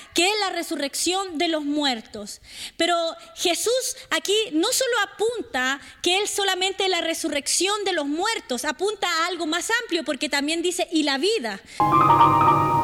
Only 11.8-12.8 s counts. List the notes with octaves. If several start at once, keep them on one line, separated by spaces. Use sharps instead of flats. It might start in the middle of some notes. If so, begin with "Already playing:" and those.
Already playing: G#2 G#5 C6
D6
D#6
A#5 D6
A#5 D6
D#6
A#5 D6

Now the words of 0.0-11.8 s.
que es la resurrección de los muertos. Pero Jesús aquí no solo apunta que Él solamente la resurrección de los muertos, apunta a algo más amplio porque también dice y la vida,